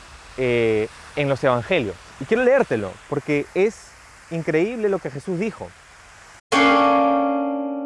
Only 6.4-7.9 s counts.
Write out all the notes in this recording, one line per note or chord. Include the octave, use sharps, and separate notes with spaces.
A#3 C#4 D4 C#5 F5 G5